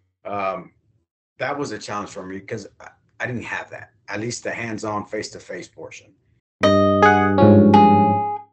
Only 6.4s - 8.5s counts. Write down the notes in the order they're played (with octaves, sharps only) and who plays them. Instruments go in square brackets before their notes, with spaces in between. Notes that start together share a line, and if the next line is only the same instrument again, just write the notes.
[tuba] G2 [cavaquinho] D#5
[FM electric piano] G#4 F#5
G#2 F3 C#4
[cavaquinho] G#4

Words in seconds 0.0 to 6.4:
Um, that was a challenge for me because I, I didn't have that. At least the hands-on, face-to-face portion.